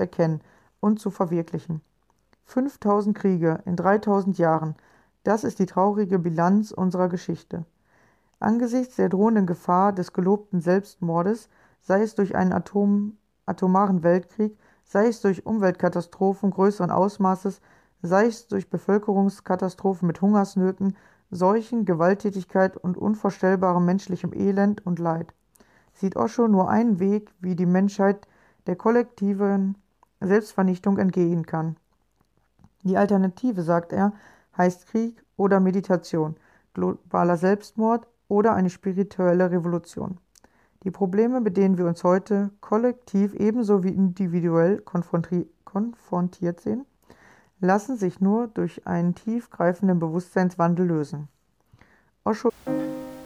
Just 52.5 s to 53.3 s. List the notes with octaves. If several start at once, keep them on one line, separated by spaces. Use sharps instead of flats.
D#3 C4